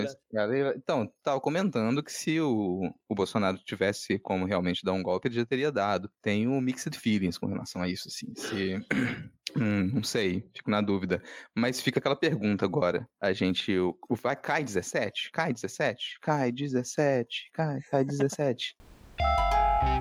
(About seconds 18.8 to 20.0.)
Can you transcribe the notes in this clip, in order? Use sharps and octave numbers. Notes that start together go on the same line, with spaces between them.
C#2 E5 F5 G5 E6
G1 B5
G#4
B1 C3 G4